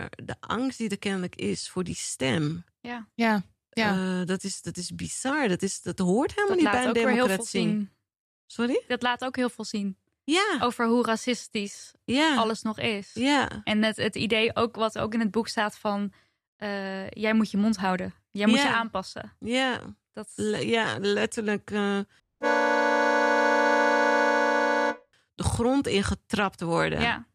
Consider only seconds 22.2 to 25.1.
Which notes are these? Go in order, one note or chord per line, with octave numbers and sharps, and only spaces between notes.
A#3 D4 B4 C#5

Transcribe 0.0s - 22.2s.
de angst die er kennelijk is voor die stem. Ja, Ja, ja. Eh, dat, is, dat is bizar. Dat, is, dat hoort helemaal dat niet bij een ook weer heel veel democratie. zien. Sorry? Dat laat ook heel veel zien Ja, over hoe racistisch ja, alles nog is. ja, En het, het idee ook wat ook in het boek staat van eh, jij moet je mond houden. Jij moet Ja. je aanpassen. ja. Dat, Le- ja, letterlijk eh,